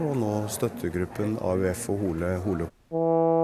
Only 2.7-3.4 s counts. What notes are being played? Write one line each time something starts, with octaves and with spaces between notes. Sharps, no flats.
E3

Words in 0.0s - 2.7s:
og nå støttegruppen AUF og Hole, Hole